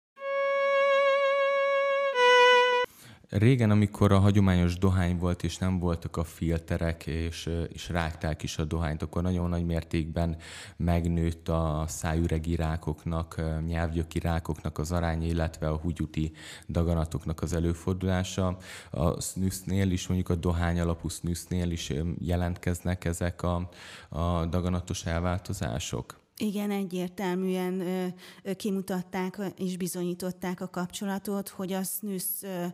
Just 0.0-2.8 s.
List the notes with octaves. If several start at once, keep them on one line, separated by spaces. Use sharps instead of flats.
C#5
B4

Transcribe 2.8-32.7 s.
Régen, amikor a hagyományos dohány volt, és nem voltak a filterek, és, és rágták is a dohányt, akkor nagyon nagy mértékben megnőtt a szájüregi rákoknak, nyelvgyöki rákoknak az aránya, illetve a húgyuti daganatoknak az előfordulása. A snusnél is, mondjuk a dohány alapú snusnél is jelentkeznek ezek a, a daganatos elváltozások. Igen, egyértelműen kimutatták és bizonyították a kapcsolatot, hogy a snus